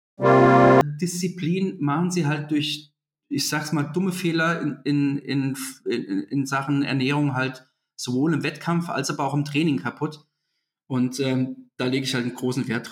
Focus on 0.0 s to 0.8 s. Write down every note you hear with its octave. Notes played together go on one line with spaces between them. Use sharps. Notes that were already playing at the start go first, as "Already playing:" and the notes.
C3 G3 A#3 F4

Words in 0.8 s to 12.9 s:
Disziplin machen sie halt durch ich sag's mal, dumme Fehler in, in, in, in, Sachen Ernährung halt sowohl im Wettkampf als aber auch im Training kaputt. Und ähm, da lege ich halt einen großen Wert